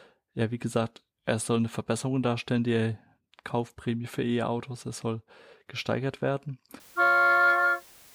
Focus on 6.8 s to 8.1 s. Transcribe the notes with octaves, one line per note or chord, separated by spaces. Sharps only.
F4 C#5 C#6 F6